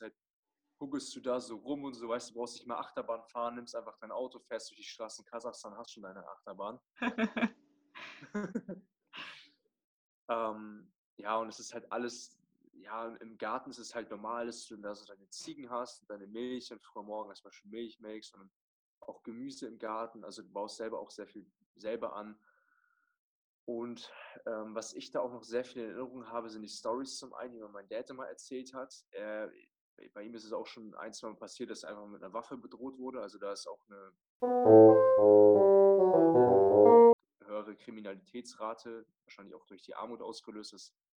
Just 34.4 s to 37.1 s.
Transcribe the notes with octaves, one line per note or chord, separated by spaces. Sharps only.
B3
A2
C5
G#2
G3
F#3
E3
B2
G2
G#2
A#3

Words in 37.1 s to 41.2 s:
höhere Kriminalitätsrate, wahrscheinlich auch durch die Armut ausgelöst, dass